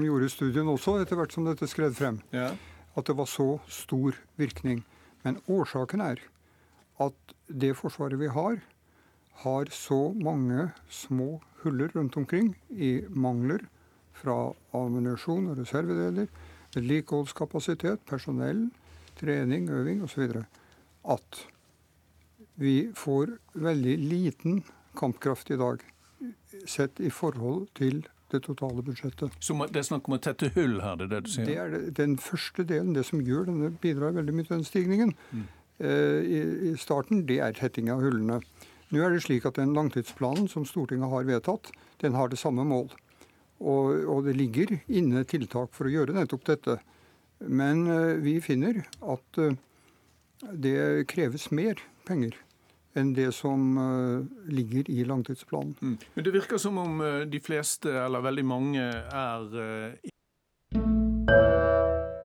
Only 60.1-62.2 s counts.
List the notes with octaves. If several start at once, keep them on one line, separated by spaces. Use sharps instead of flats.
A#1 A3
D#2 A2 E3 C#5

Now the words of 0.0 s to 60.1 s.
gjorde studien også, etter hvert som dette skred frem. Ja. At det var så stor virkning. Men årsaken er at det forsvaret vi har, har så mange små huller rundt omkring i mangler fra ammunisjon og reservedeler, vedlikeholdskapasitet, personell, trening, øving osv. at vi får veldig liten kampkraft i dag sett i forhold til det totale budsjettet. Så det er snakk om å tette hull her, det er det du sier? Det er det, den første delen, det som gjør denne, bidrar veldig mye til den stigningen. Mm. Eh, i, i, starten, det er tetting av hullene. Nå er det slik at den langtidsplanen som Stortinget har vedtatt, den har det samme mål. Og, og det ligger inne tiltak for å gjøre nettopp dette. Men uh, vi finner at uh, det kreves mer penger enn det som uh, ligger i langtidsplanen. Mm. Men Det virker som om de fleste, eller veldig mange, er